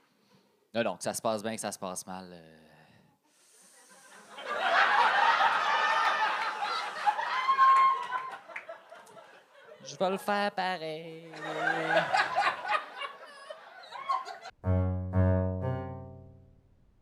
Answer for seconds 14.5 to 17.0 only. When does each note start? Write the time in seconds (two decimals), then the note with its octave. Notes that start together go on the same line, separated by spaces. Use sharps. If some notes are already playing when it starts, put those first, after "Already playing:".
14.64 F#2
15.13 F#2
15.61 C3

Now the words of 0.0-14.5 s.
Non, non, que ça se passe bien, que ça se passe mal. euh. Je vais le faire pareil.